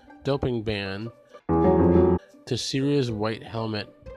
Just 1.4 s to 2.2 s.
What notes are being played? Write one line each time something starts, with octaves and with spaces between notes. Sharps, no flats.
E2
F#3
F2
F#3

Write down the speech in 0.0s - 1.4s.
doping ban